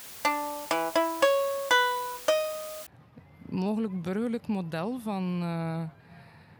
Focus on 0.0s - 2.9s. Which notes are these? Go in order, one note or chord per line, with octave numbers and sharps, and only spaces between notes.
D4
E3
E4
C#5
B4
D#5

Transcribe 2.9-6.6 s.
mogelijk burgerlijk model van, uh,